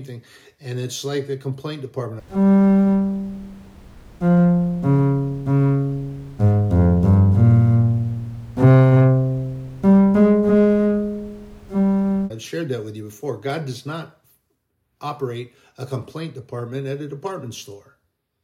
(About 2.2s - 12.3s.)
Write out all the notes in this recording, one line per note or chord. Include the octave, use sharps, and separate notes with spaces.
G3
F3
C#3
C#3
G#2
F2
G2
A#2
C3
G3
G#3
G#3
G3